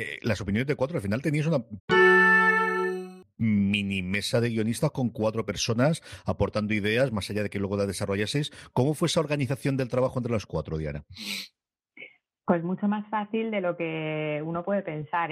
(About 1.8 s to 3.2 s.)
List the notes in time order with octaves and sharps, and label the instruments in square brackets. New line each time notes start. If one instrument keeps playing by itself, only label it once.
[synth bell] F#3 F#4 [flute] A4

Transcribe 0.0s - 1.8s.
las opiniones de cuatro? Al final tenías una